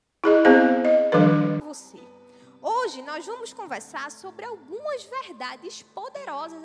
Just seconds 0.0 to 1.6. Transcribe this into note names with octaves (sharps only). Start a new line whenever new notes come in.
E4 G#4 D#5
B3 C4 E4 G#4 C5 F5
D#5
D#3 F3 G3 D4 A4 B4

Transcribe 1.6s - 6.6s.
você. Hoje nós vamos conversar sobre algumas verdades poderosas